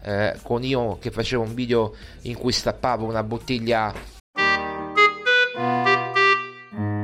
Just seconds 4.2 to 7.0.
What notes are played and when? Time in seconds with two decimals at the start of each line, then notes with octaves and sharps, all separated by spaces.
4.36 D#2 D#3 G3 G4
4.96 G#4
5.26 B4
5.55 B2 B3 F4
5.85 G4
6.15 G4
6.73 G#2